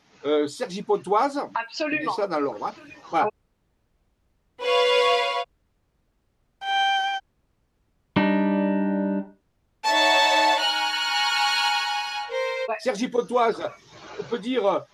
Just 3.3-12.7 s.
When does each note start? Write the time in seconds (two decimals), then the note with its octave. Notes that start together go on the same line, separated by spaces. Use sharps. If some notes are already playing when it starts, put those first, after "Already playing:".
4.62 B4 C#5 F5
6.65 G5
8.16 G3 D4 D#4
9.86 D#4 C#5 E5 F#5 A5 C#6
10.61 G#5 A#5 C#6 F6 F#6
12.29 A#4 C5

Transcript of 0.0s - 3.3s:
euh, Sergi Pontoise. Absolument. ça dans l'ordre. Hein. Voilà.